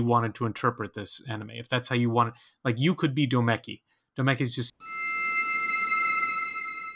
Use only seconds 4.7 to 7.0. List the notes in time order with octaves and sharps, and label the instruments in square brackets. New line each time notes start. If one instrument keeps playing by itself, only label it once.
[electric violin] E6 C7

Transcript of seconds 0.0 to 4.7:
wanted to interpret this anime if that's how you want like you could be domeki domeki just